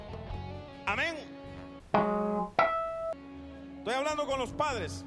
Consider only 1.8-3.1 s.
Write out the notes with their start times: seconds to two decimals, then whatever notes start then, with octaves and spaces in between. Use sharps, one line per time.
1.94 F#3 G#3
2.59 E5